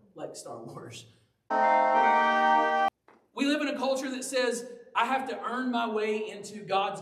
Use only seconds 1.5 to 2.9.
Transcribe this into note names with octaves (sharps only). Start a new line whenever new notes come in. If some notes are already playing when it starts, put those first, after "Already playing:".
Already playing: A3 C4 D#4
F5
A#3 D#4 G4 G5
F#5
G5
A#3 D#4 G4